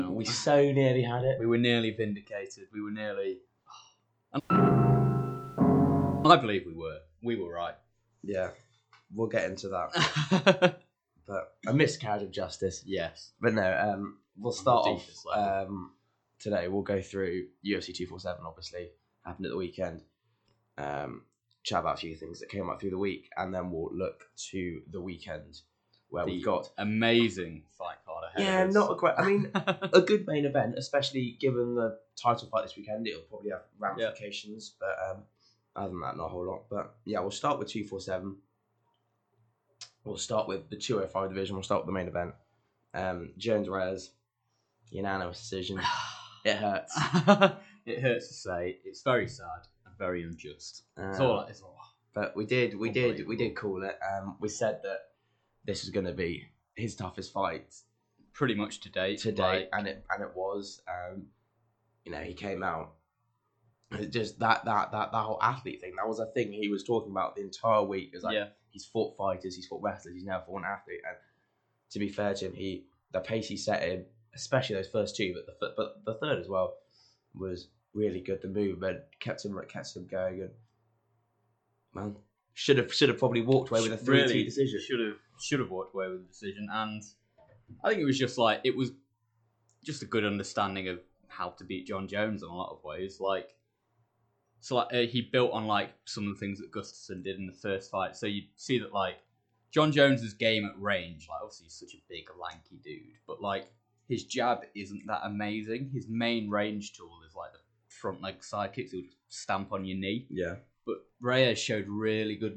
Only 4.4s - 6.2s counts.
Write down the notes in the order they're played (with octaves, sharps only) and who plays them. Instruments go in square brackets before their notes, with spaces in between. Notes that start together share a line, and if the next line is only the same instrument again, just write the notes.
[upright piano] C#2 C3 D#3 F#3 E6
G#1 F#2 C#3